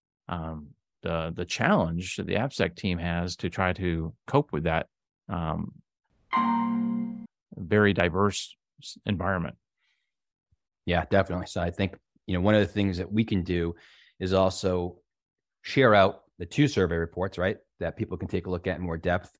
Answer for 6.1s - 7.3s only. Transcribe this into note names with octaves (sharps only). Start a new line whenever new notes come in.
C2 A#3 F#5 G5 A#5 C6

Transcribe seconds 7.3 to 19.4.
very diverse environment. Yeah, definitely. So I think you know one of the things that we can do is also share out the two survey reports, right? That people can take a look at in more depth.